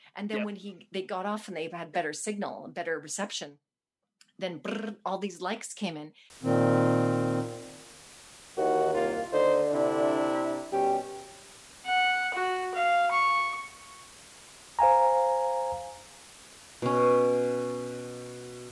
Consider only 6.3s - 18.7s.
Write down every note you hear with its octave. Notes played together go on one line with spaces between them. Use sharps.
A#2 D#3 C4
D#2 D#3 E3 F#4
C2 A#3 F4
D#2 D3 D#4 C5
C3 D4 E4
B2 G3 C#4 G4
F#5
F#4
F5
C#6
C5 F5 G#5 A#5
B2 C#4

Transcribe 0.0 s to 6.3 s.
And then yep. when he they got off and they had better signal and better reception, then brrr, all these likes came in